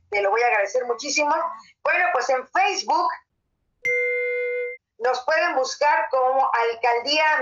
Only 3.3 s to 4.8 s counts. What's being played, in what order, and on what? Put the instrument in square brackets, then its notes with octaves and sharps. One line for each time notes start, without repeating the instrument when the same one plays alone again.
[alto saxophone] B4 [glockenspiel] C7